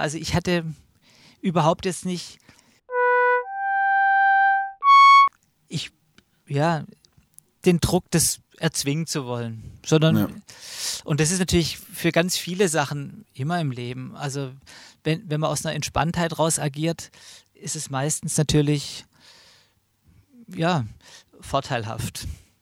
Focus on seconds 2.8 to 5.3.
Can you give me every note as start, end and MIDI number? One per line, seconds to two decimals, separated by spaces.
2.92 3.40 71
3.45 4.73 79
4.85 5.25 85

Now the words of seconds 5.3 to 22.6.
ich, ja, den Druck, das erzwingen zu wollen, sondern, ja. und das ist natürlich für ganz viele Sachen immer im Leben. Also wenn, wenn man aus einer Entspanntheit raus agiert, ist es meistens natürlich, ja, vorteilhaft.